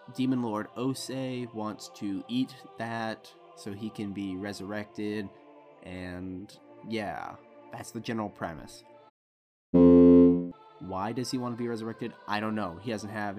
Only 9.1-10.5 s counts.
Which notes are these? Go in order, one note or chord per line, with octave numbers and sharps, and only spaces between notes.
F2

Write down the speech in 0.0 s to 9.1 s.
Demon Lord Ose wants to eat that so he can be resurrected, and yeah, that's the general premise.